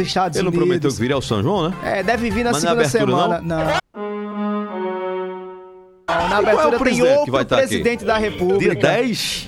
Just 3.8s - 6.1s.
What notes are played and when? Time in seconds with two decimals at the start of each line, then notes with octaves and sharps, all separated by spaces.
3.96 G#3
4.33 G#3
4.71 F#3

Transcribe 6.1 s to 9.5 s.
Na é o abertura tem presidente que outro vai aqui? presidente da República. Dia 10?